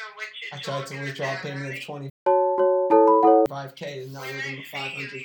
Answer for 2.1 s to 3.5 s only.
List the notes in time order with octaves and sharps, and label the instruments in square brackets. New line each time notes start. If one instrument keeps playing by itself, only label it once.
[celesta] F#4 C#5 A5
F#4 C#5
E4 A4 C#5 A5
B5
E4 A4 C#5 F#5